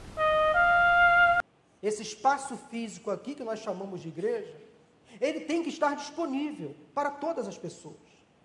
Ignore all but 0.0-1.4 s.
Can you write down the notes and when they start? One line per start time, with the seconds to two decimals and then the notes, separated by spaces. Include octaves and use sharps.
0.18 D#5
0.55 F5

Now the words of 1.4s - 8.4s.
Esse espaço físico aqui, que nós chamamos de igreja, ele tem que estar disponível para todas as pessoas.